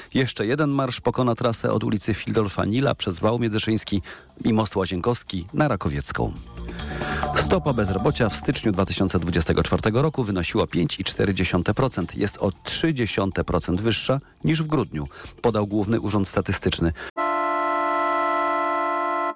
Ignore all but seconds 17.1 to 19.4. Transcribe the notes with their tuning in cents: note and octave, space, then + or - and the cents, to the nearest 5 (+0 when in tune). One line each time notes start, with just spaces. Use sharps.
D4 +10 F4 +0 E5 +5